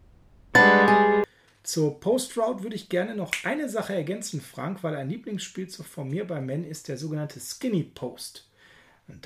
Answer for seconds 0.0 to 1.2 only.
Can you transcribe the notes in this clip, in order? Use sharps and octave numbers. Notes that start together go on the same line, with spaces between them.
G3 G#3 D4 B4 F#5 A6
G#4